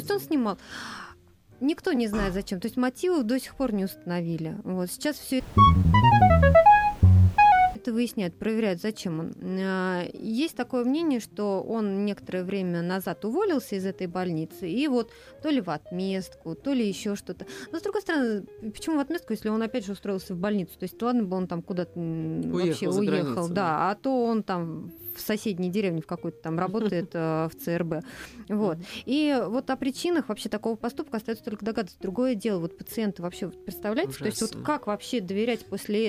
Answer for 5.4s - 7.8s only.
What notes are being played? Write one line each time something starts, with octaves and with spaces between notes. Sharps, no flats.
G#2 C#6
E2
F#2
E2
G#2 B5
B2 A#5
A#2 G#5
G#2 F#5
E2 E5
C#5
E5
G#5
F#2
G#5
F#5